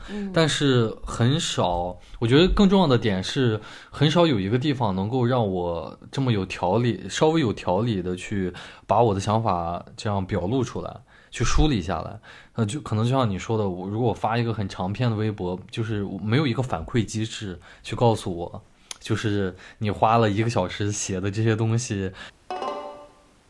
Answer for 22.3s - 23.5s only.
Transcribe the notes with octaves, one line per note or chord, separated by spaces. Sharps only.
F#4
D4
C4
D4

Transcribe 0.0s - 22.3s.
嗯，但是很少，我觉得更重要的点是，很少有一个地方能够让我这么有条理、稍微有条理的去把我的想法这样表露出来。去梳理下来，呃，就可能就像你说的，我如果我发一个很长篇的微博，就是没有一个反馈机制去告诉我，就是你花了一个小时写的这些东西，